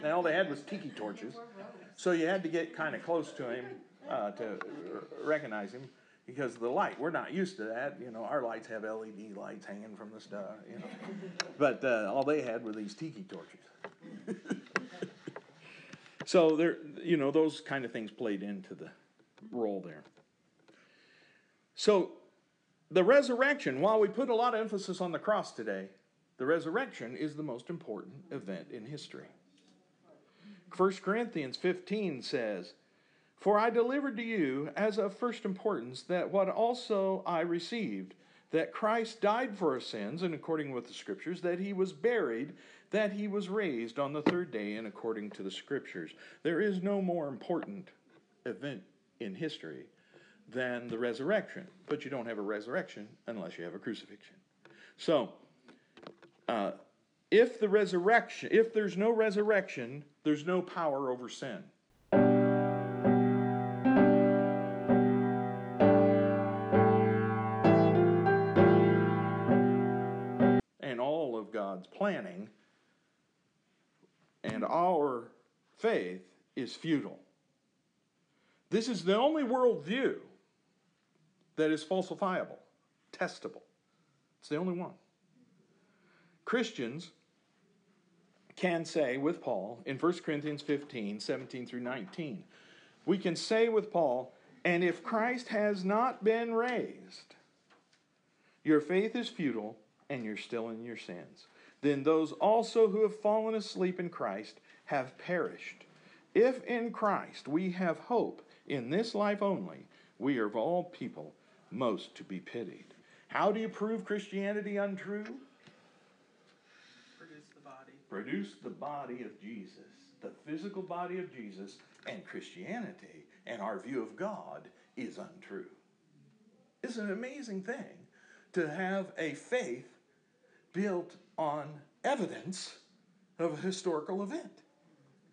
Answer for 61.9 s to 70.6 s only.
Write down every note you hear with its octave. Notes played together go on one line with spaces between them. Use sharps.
B2 G3 D4
B2 G3
C4
B2 G3 D4
B2 G3
A2 G3 D4
A2 G3
A2 E3 G3 E4
F4
G4
A2 E3 G3 F4
B2 G3
B2 G3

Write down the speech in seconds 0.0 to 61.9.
And all they had was tiki torches. So you had to get kind of close to him uh, to r- recognize him because of the light. We're not used to that. You know, our lights have LED lights hanging from the stuff, you know. But uh, all they had were these tiki torches. so there, you know, those kind of things played into the role there. So the resurrection, while we put a lot of emphasis on the cross today, the resurrection is the most important event in history. 1 Corinthians 15 says, For I delivered to you as of first importance that what also I received, that Christ died for our sins, and according with the Scriptures, that he was buried, that he was raised on the third day, and according to the Scriptures. There is no more important event in history than the resurrection, but you don't have a resurrection unless you have a crucifixion. So, uh, if the resurrection, if there's no resurrection, there's no power over sin